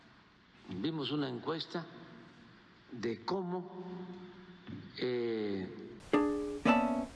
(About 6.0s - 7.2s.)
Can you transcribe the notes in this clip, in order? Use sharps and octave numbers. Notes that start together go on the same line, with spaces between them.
D4 G#4
A#3 B3 C#4 D5 E5 A5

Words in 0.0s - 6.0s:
Vimos una encuesta de cómo eh,